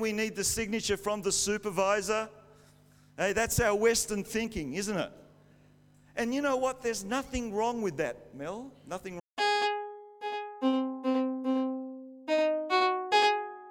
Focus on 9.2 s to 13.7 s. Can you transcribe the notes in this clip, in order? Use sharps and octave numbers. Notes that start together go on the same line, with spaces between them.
G#4
G#4
C4
C4
C4
D#4
F#4
G#4